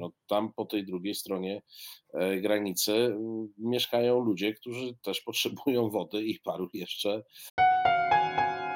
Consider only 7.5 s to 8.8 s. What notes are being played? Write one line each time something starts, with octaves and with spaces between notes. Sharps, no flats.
F#5
F5
G#5
G#5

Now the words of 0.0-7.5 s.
No, tam po tej drugiej stronie e, granicy mieszkają ludzie, którzy też potrzebują wody i paru jeszcze,